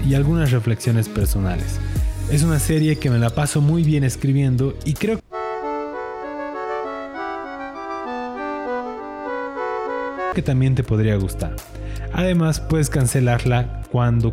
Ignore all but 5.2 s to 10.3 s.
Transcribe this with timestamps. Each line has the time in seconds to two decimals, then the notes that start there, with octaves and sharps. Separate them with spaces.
5.32 F#4 A4 E5
5.62 D4 A4
5.92 F#4 A4 B4
6.22 D4 C#5
6.38 C#5
6.53 F#4 A4 C#5
6.69 D5
6.84 C#4 E5
7.14 E4 G4 F#5
7.44 C#4 F#5
7.59 G5
7.74 E4 G4 D6
7.89 D6
8.05 B3 A5
8.35 D4 G4 G5
8.65 B3 B4
8.85 A4
8.96 D4 G4
9.25 C#4 B4
9.56 F#4 A4 B4
9.86 C#4 B4
10.16 F#4 C#5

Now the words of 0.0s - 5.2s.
y algunas reflexiones personales. Es una serie que me la paso muy bien escribiendo y creo